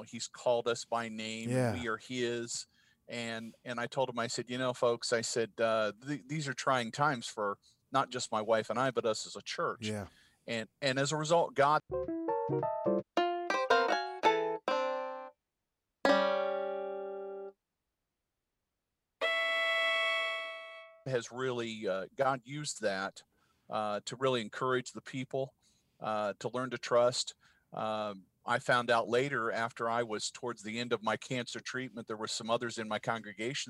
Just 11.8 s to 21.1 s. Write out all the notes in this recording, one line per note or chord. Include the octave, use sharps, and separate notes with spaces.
C#2 F#4 C5
E4
A#4 C#5 A5
C#3 D#4 F#4 A#4
D#5 E5 A5
G3 E4 F4 A4 C5 D5
F4
G4 C5
B3 C4 A#4 C5 F5
F#4 F5 G#5
E3 G#4 A4 A5
C4 D4
G3 C#4
E5 C#6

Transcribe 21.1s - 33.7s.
has really, uh, God used that uh, to really encourage the people to learn to trust. Um, I found out later after I was towards the end of my cancer treatment, there were some others in my congregation